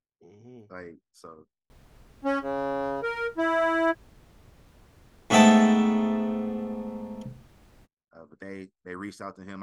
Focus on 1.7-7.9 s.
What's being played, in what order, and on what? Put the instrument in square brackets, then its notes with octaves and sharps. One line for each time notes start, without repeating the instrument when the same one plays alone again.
[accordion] C#4
C#3
A#4
E4
[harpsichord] G#2 A3 B3 E5 G5 A5